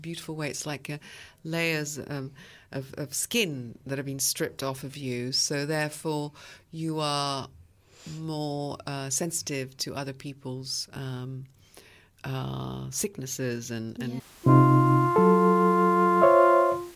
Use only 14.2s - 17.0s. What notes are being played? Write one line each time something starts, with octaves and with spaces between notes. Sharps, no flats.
C3 D#4 F4
F#3 A4
C5 C#5 E5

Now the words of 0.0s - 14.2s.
beautiful way. It's like uh, layers um, of, of skin that have been stripped off of you. So therefore, you are more uh, sensitive to other people's um, uh, sicknesses and, and Yeah.